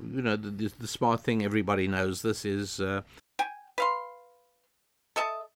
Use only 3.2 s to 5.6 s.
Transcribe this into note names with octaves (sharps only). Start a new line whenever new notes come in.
G5 G#5
B4 F5 C6
A4 D#5 E5 A5